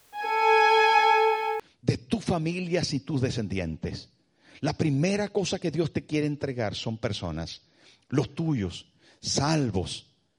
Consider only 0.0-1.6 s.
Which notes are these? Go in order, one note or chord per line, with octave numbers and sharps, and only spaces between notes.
A4 G#5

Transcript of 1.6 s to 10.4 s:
de tus familias y tus descendientes. La primera cosa que Dios te quiere entregar son personas, los tuyos, salvos,